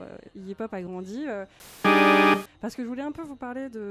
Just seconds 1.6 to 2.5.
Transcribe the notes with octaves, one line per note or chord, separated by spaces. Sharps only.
G3 D4 D#4 G#4